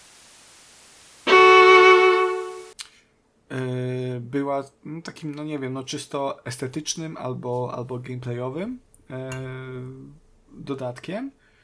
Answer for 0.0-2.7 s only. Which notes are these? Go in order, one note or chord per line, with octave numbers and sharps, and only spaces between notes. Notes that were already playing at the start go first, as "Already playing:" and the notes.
F#4 A4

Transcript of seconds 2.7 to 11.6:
yy, była no, takim, no nie wiem, no czysto estetycznym albo, albo gameplayowym yy, dodatkiem,